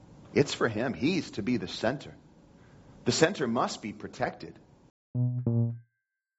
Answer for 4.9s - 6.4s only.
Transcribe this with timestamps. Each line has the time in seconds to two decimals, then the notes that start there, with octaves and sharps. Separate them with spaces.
5.15 B2
5.47 A#2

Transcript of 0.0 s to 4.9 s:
It's for Him. He's to be the center. The center must be protected